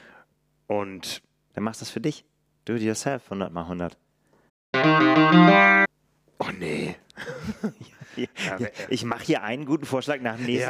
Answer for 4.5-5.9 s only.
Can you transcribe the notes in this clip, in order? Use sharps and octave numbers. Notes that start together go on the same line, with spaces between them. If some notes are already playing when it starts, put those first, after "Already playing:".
C3
D#3
C3
D#3
F3
G3